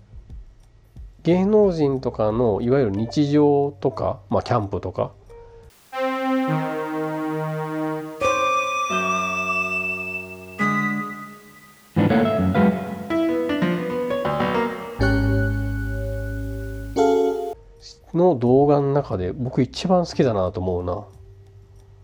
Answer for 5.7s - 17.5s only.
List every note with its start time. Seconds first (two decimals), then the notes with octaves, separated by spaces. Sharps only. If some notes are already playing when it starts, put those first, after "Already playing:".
5.92 C4
6.47 D#3
8.21 C5 C#5 D6 D#7
8.90 F#2 E5 G6 E7
10.59 D3 G#3 D#6 B6
11.96 G#2 E3 F3 B3 D4
12.10 A3 A#3 A4 C#5 F5 F#5
12.25 E5
12.39 F#2
12.55 F#3 G#3 F#4 B4 F5
13.10 E4
13.29 B3
13.49 D4
13.62 F3
13.76 B3
13.90 B3
14.10 C#5
14.25 D2
14.40 B1
14.54 A#3
14.99 G#1 G#2 C#4 G4 C#5 F#6
16.96 C#4 F#4 G#4 A4 F5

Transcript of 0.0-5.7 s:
芸能人とかのいわゆる日常とか、まあ、キャンプとか